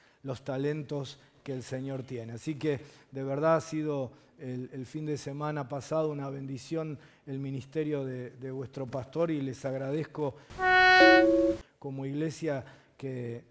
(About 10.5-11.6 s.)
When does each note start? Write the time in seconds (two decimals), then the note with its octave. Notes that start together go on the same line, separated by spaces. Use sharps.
10.60 F#4
11.00 E4 F4 C#5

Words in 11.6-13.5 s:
como iglesia que